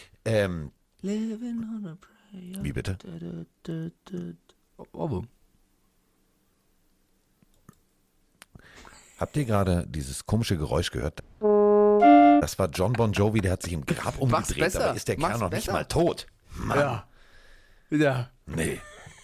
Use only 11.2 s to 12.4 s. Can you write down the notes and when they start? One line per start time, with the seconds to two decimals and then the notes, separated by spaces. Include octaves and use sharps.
11.43 G#3
12.01 D4 F5